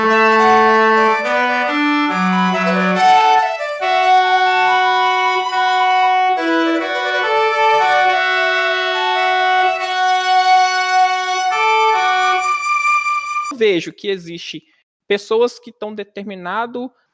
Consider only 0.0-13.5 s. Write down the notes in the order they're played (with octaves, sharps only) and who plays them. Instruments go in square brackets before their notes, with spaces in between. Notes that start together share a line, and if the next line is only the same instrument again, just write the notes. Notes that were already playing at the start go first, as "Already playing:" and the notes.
Already playing: [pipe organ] A3
[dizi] E5
A5
F#5
E5
D5
[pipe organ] B3 [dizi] D5
[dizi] B4
D5
[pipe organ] D4 [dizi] F#6
[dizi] E6
[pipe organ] F#3 [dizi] D6
[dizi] B5
[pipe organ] F#3 [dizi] E5
[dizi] B4
D5
[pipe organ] A4 [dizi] F#5
[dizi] A5
F#5
F#5
E5
D5
[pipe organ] F#4 [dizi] E5
[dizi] F#5
A5
F#5
A5
B5
[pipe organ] F#4
[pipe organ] E4 [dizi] B4
[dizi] D5
B4
[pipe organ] F#4 [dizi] D5
[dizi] B4
D5
B4
[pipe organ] A4 [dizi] D5
[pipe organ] A4
F#4
[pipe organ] F#4 [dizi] F#5
[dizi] E5
A5
E5
E5
F#5
E5
[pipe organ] F#4 [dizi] F#5
[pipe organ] A4 [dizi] D6
[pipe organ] F#4